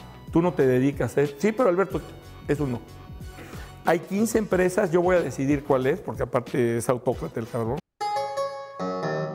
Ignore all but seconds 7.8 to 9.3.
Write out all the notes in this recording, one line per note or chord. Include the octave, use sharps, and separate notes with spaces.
G#4
C#5
C#5
F#2
D#2